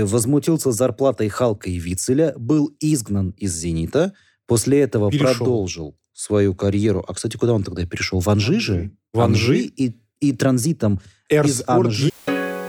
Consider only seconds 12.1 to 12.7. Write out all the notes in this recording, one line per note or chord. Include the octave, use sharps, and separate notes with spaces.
F#3 C#4 G#4 B4